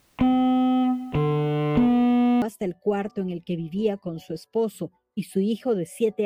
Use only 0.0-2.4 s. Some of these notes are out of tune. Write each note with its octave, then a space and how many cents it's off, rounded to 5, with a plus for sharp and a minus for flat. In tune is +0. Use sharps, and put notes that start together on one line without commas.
C4 -40
D3 +25
B3 -25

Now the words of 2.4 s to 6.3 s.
hasta el cuarto en el que vivía con su esposo y su hijo de siete